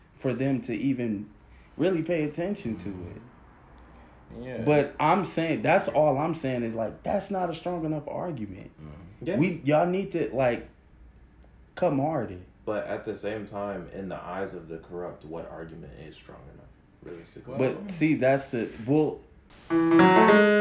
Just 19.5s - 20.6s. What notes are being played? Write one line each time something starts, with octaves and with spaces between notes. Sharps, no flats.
E3
E3
F#3
A3
G#3